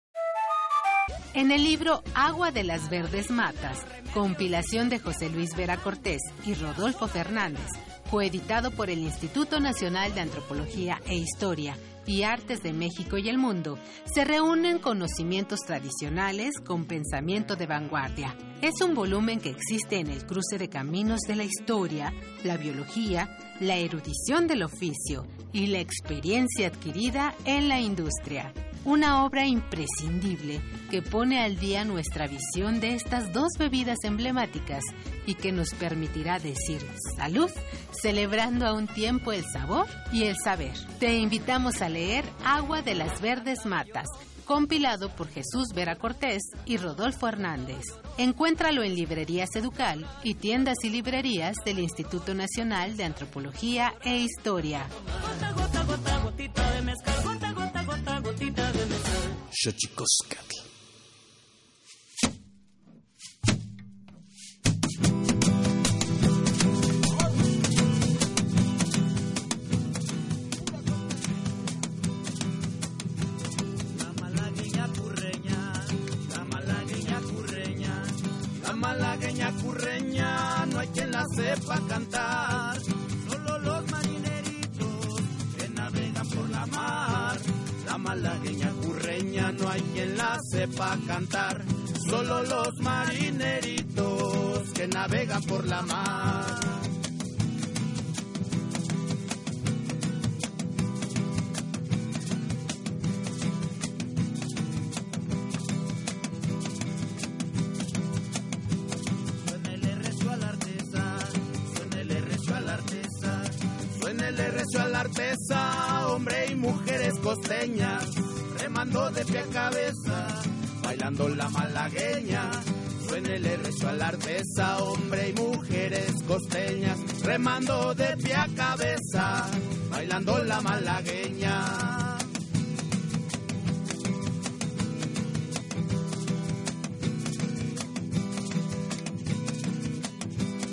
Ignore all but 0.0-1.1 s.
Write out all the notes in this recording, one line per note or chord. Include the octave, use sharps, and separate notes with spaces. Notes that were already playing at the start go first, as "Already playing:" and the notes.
E5
A5
D#6
D6
G5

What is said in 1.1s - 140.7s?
En el libro Agua de las Verdes Matas, compilación de José Luis Vera Cortés y Rodolfo Fernández, coeditado por el Instituto Nacional de Antropología e Historia y Artes de México y el Mundo, se reúnen conocimientos tradicionales con pensamiento de vanguardia. Es un volumen que existe en el cruce de caminos de la historia, la biología, la erudición del oficio y la experiencia adquirida en la industria. Una obra imprescindible que pone al día nuestra visión de estas dos bebidas emblemáticas y que nos permitirá decir salud, celebrando a un tiempo el sabor y el saber. Te invitamos a leer Agua de las Verdes Matas, compilado por Jesús Vera Cortés y Rodolfo Hernández. Encuéntralo en librerías Educal y tiendas y librerías del Instituto Nacional de Antropología e Historia. malagueña curreña, no hay quien la sepa cantar. Solo los marineritos que navegan por la mar. La malagueña curreña, no hay quien la sepa cantar. Solo los marineritos que navegan por la mar. Suénele rezo a la artesa, hombre y mujeres costeñas, remando de pie a cabeza, bailando la malagueña.